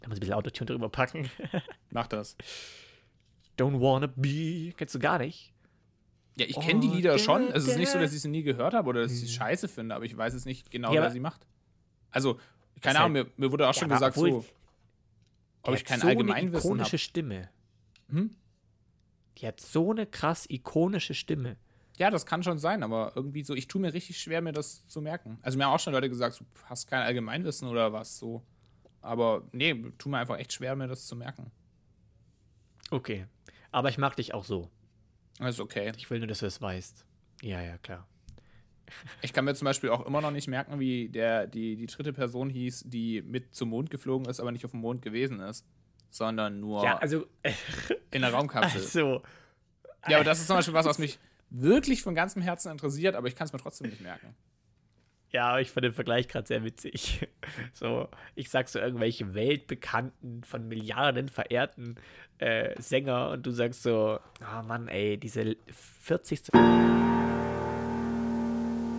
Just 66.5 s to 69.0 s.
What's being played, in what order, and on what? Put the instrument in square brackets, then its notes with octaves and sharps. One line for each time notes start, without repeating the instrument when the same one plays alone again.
[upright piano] D#1 A#2 F3 A#5 G#6